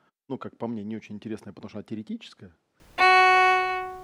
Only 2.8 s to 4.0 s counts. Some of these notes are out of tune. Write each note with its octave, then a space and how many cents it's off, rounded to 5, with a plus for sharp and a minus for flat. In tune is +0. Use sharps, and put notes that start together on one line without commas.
F#4 +5